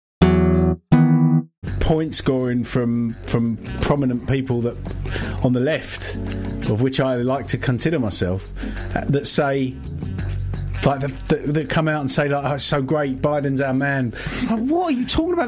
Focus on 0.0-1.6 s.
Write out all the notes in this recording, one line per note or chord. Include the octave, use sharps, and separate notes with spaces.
E2 F#3
D#3 E3 B3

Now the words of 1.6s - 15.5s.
point scoring from from prominent people that on the left, of which I like to consider myself, uh, that say like that come out and say like, oh, "It's so great, Biden's our man." Like, what are you talking about?